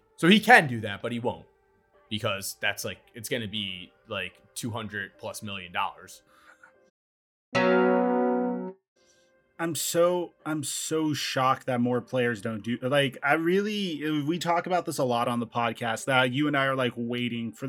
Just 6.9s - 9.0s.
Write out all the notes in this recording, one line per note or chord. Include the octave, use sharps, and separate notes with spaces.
F#3 B3 C#4 F5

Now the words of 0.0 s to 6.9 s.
So he can do that, but he won't because that's like it's going to be like 200 plus million dollars.